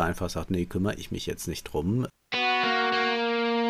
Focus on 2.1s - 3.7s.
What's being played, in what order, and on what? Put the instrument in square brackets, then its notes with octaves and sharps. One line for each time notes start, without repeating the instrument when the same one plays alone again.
[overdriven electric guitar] B3 [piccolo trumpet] F#4
[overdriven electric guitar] A#3
A#3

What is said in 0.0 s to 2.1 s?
einfach sagt, nee, kümmere ich mich jetzt nicht drum,